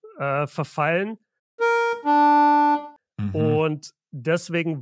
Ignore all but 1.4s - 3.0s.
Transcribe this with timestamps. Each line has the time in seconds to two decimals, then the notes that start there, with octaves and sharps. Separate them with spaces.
1.60 A#4
2.05 D4